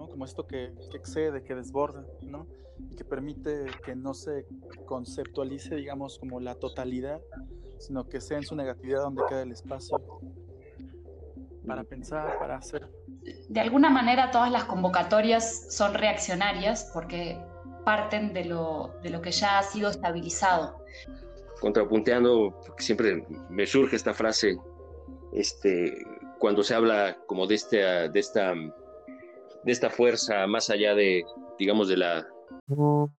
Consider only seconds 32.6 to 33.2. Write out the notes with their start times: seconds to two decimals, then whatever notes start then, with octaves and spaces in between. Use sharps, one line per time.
32.68 C#3
32.76 D3